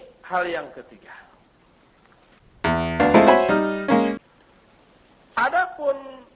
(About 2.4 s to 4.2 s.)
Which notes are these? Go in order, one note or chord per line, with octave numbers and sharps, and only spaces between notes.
E2
D2 B3 D4 F5
G#3 A3 C4 E4 F4 A4
F#4 C5 C#5 E5 G#5 B5
G3 D#4 F6
G#3 A#3 C#4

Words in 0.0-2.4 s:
hal yang ketiga.